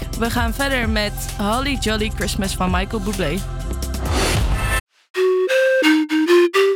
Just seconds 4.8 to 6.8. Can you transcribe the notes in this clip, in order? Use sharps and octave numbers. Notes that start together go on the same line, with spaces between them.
F#4
C5
D#4
D#4
F4
G4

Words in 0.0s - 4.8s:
We gaan verder met Holly Jolly Christmas van Michael Bublé.